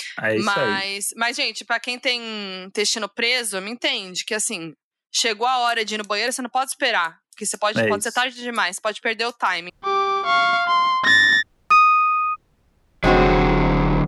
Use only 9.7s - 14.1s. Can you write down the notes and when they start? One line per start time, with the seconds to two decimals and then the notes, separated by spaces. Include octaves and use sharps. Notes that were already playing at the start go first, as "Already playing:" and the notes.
9.84 G4 D6
10.26 F5 C#6
10.67 C6
11.04 A6 A#6
11.70 D#6 D#7
13.04 F1 D3 F#3 G#3 C4 F#4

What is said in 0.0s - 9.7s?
É isso aí. mas, mas, gente, pra quem tem intestino preso, me entende que, assim, chegou a hora de ir no banheiro, você não pode esperar. Porque você pode, É pode isso. ser tarde demais, você pode perder o time.